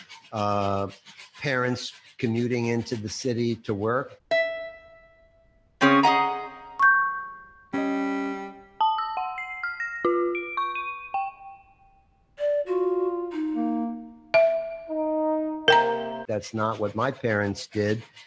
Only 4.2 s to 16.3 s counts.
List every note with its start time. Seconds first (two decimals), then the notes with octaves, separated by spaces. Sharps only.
4.31 E5
5.81 C#3 C4 C#4 G#4 C#5
6.03 G#4 D#5 F#5 A#5
6.79 C#6 G6
7.74 G3 C#4 D#5
8.81 A5
8.98 E6
9.17 F#5
9.38 C7
9.63 F6
9.80 A#6
10.05 F4
10.35 D7
10.57 C#6
10.75 D#7
11.14 G5
12.39 D5
12.66 F4 F#4
13.33 D#4
13.54 A#3
14.34 E5
14.89 D#4
15.68 C3 A#3 A#4 G5 A#5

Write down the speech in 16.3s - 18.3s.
That's not what my parents did.